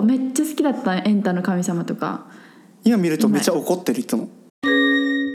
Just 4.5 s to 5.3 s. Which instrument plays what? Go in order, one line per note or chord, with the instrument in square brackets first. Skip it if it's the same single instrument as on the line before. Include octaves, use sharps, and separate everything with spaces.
[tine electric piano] C#4 [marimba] G#4 B4 D6 [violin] A#6